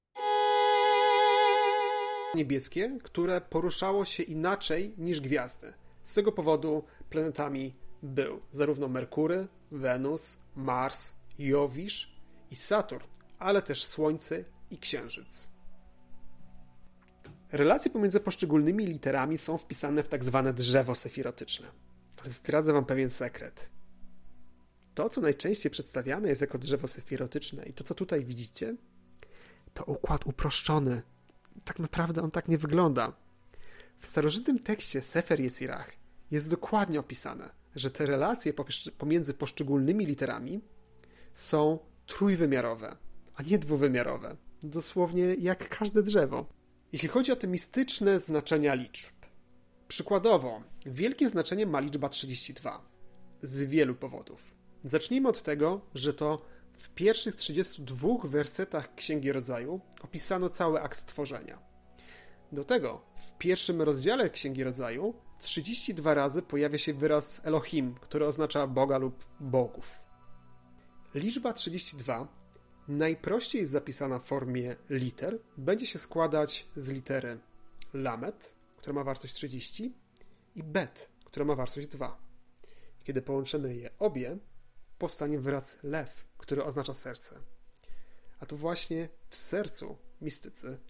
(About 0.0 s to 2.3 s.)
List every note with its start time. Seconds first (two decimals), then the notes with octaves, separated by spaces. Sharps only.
0.19 G#4 B4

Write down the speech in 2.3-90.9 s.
niebieskie, które poruszało się inaczej niż gwiazdy. Z tego powodu planetami był zarówno Merkury, Wenus, Mars, Jowisz i Saturn, ale też Słońce i Księżyc. Relacje pomiędzy poszczególnymi literami są wpisane w tak zwane drzewo sefirotyczne. Ale zdradzę wam pewien sekret. To, co najczęściej przedstawiane jest jako drzewo sefirotyczne i to, co tutaj widzicie, to układ uproszczony. Tak naprawdę on tak nie wygląda. W starożytnym tekście Sefer Yetzirach jest dokładnie opisane, że te relacje pomiędzy poszczególnymi literami są trójwymiarowe, a nie dwuwymiarowe. Dosłownie jak każde drzewo. Jeśli chodzi o te mistyczne znaczenia liczb, przykładowo, wielkie znaczenie ma liczba 32 z wielu powodów. Zacznijmy od tego, że to w pierwszych 32 wersetach Księgi Rodzaju opisano cały akt stworzenia. Do tego w pierwszym rozdziale Księgi Rodzaju 32 razy pojawia się wyraz Elohim, który oznacza Boga lub bogów. Liczba 32 najprościej zapisana w formie liter będzie się składać z litery lamet, która ma wartość 30 i bet, która ma wartość 2. Kiedy połączymy je obie, powstanie wyraz lew, który oznacza serce. A to właśnie w sercu mistycy